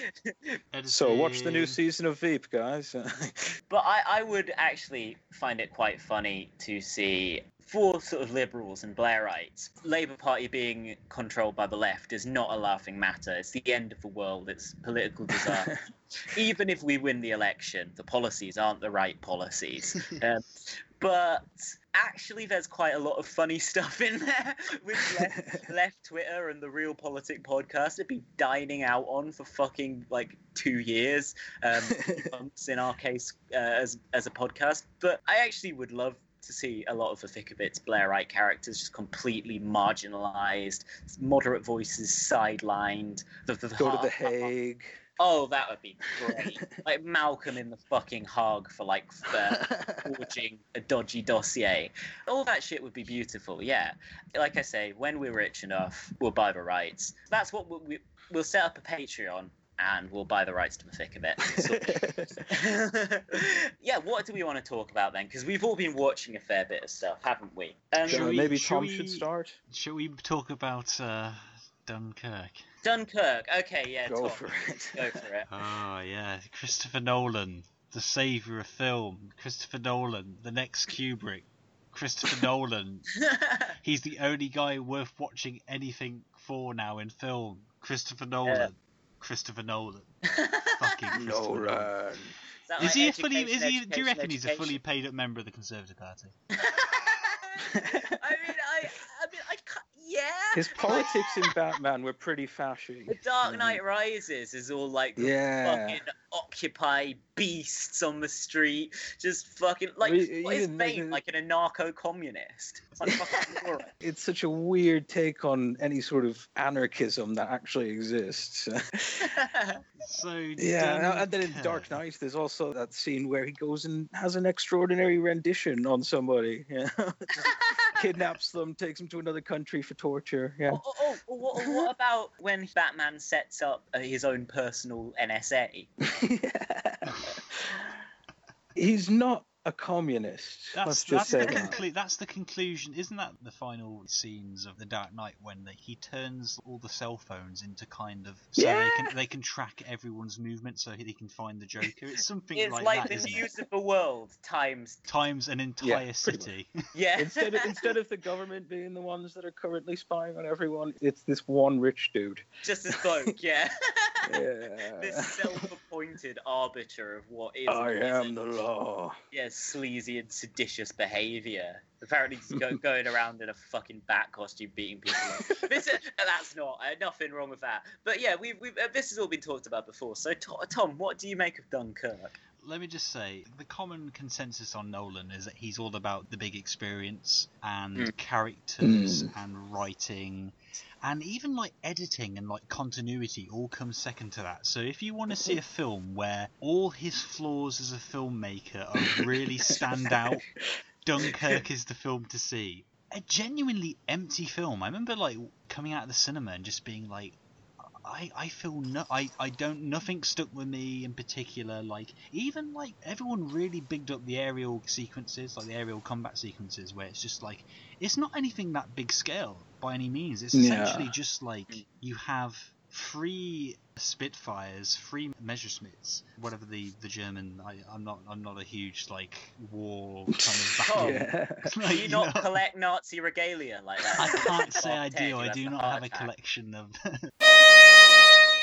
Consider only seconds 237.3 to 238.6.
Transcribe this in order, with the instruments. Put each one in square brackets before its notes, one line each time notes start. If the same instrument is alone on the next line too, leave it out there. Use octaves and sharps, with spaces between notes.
[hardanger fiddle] D#5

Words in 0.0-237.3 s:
So watch the new season of Veep, guys. But I, I would actually find it quite funny to see for sort of liberals and Blairites, Labour Party being controlled by the left is not a laughing matter. It's the end of the world. It's political disaster. Even if we win the election, the policies aren't the right policies. Um, but actually, there's quite a lot of funny stuff in there with left, left Twitter and the Real Politic podcast. It'd be dining out on for fucking like two years, um, months in our case uh, as as a podcast. But I actually would love to see a lot of the thick of its Blairite characters just completely marginalised, moderate voices sidelined. The, the Go to the Hague. Oh, that would be great. like Malcolm in the fucking Hague for like forging a dodgy dossier. All that shit would be beautiful. Yeah. Like I say, when we're rich enough, we'll buy the rights. That's what we, we'll set up a Patreon. And we'll buy the rights to the thick of it. Yeah, what do we want to talk about then? Because we've all been watching a fair bit of stuff, haven't we? Um, Shall we- maybe shall Tom we- should start. Shall we talk about uh, Dunkirk? Dunkirk. Okay, yeah, Go Tom, for it. Go for it. Oh yeah, Christopher Nolan, the savior of film. Christopher Nolan, the next Kubrick. Christopher Nolan. He's the only guy worth watching anything for now in film. Christopher Nolan. Christopher Nolan. Fucking Christopher Nolan. Nolan. Is, that Is like he a fully? Is he? Do you education, reckon he's a fully paid up member of the Conservative Party? I mean, I, I mean, I can't, yeah. His politics in Batman were pretty fashy. The Dark mm. Knight Rises is all like Yeah. fucking Occupy beasts on the street, just fucking like Re- what is even like Bane a- like an anarcho-communist? It's like. It's such a weird take on any sort of anarchism that actually exists. So yeah, and then in Dark Knight, there's also that scene where he goes and has an extraordinary rendition on somebody. You know? Just kidnaps them, takes them to another country for torture. Yeah. Oh, oh, oh, what, what about when Batman sets up uh, his own personal NSA? He's not a communist. That's Let's that's say the that. conclu- that's the conclusion, isn't that? The final scenes of the Dark Knight when the, he turns all the cell phones into kind of so they can they can track everyone's movement so he can find the Joker. It's something It's like, like that, the isn't news it? of the world times Times an entire pretty city. yeah. instead of instead of the government being the ones that are currently spying on everyone, it's this one rich dude. just a spoke, yeah. Yeah. this self-appointed arbiter of what is. I am the law. yeah, sleazy and seditious behaviour. Apparently, just go, going around in a fucking bat costume, beating people. up. This, uh, that's not uh, nothing wrong with that. But yeah, we've, we've uh, this has all been talked about before. So, To- Tom, what do you make of Dunkirk? let me just say the common consensus on Nolan is that he's all about the big experience and Mm. characters Mm. and writing and even like editing and like continuity all comes second to that. So if you want to see a film where all his flaws as a filmmaker are really stand out, Dunkirk is the film to see. A genuinely empty film. I remember like coming out of the cinema and just being like I, I feel no I, I don't nothing stuck with me in particular like even like everyone really bigged up the aerial sequences like the aerial combat sequences where it's just like it's not anything that big scale by any means it's Yeah. essentially just like you have three Spitfires, free Messerschmitts, whatever the, the German. I, I'm not I'm not a huge like war kind of battle. Oh. Yeah. Do like, you you not know. collect Nazi regalia like that? I can't say I do. I do not heart have a collection of